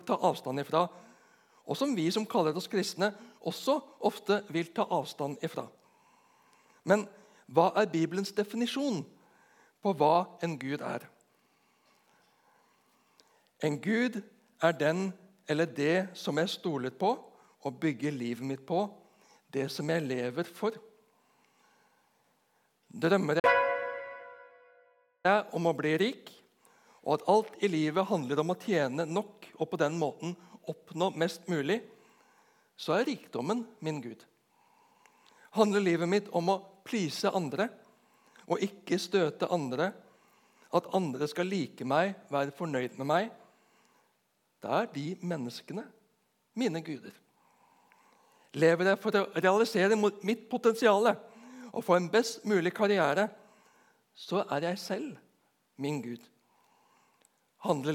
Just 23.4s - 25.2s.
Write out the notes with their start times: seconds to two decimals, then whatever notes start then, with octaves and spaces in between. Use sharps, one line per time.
23.44 B4 C#5 F5 B5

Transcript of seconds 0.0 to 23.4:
tar avstand ifra, og som vi som kaller oss kristne, også ofte vil ta avstand ifra. Men hva er Bibelens definisjon på hva en gud er? En gud er den eller det som jeg stoler på og bygger livet mitt på, det som jeg lever for. Drømmer